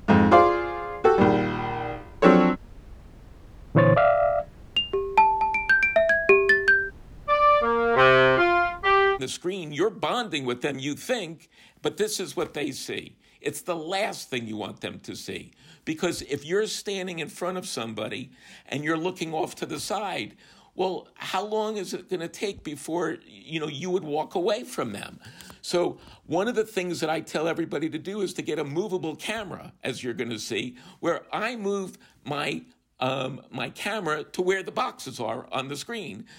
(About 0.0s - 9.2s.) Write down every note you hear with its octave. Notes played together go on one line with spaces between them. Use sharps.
F2 G#2
F4 G#4 C5 D5 F5
F#4 G4 A4
A#1 D#3 G3
F3 F#3 C4 D4 A4 C#5
A#2 D3 E3 C5 C#5 A6
D5 E5 F5
F7
G4
A5
A5
D7
G6
D7
E5
G#6
G4
A6
G6
D5
A#3
C3
F4
G4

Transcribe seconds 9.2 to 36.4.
the screen, you're bonding with them, you think, but this is what they see. It's the last thing you want them to see. Because if you're standing in front of somebody and you're looking off to the side, well, how long is it going to take before you know you would walk away from them? So one of the things that I tell everybody to do is to get a movable camera, as you're going to see, where I move my um, my camera to where the boxes are on the screen.